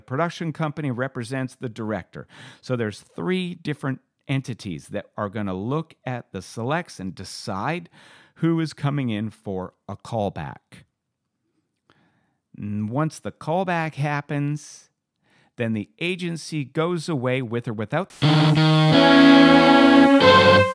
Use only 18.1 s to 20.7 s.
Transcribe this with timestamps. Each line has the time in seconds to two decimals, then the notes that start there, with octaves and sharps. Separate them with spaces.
18.23 D3 D#3
18.57 D#3
18.92 B3 C#4 E4
20.22 G2 F#3 A4 C5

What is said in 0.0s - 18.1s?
production company represents the director. So there's three different entities that are going to look at the selects and decide who is coming in for a callback. Once the callback happens, then the agency goes away with or without